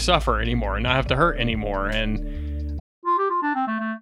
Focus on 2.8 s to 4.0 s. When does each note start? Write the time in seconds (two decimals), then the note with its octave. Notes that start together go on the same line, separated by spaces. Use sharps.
3.05 F4
3.18 G4
3.30 F4
3.42 D4
3.55 C4
3.67 A3
3.80 A3